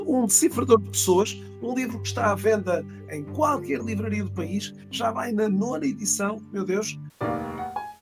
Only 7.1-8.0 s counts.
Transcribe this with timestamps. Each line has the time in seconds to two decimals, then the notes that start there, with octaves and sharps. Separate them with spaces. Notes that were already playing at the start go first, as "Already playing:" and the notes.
7.21 F1 D#2 D#3 A#3 D5
7.58 F#5
7.76 G#5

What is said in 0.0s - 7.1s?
um Decifrador de Pessoas, um livro que está à venda em qualquer livraria do país, já vai na nona edição, meu Deus,